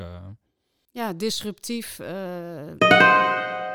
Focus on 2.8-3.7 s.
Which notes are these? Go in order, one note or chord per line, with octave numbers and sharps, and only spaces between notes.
D#5
F#5
C5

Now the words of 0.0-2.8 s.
Uh. Ja, disruptief. Uh,